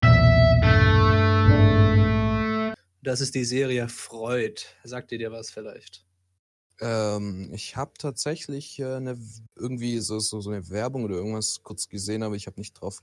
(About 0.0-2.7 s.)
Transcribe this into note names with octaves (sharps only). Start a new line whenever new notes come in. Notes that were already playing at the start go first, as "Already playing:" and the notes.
B1 E2 A#2 E5
G2 A3
A#1 G#2 D4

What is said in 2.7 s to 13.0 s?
Das ist die Serie Freud. Sagt ihr dir was vielleicht? Ähm, ich habe tatsächlich äh, eine, irgendwie so, so, so eine Werbung oder irgendwas kurz gesehen, aber ich habe nicht drauf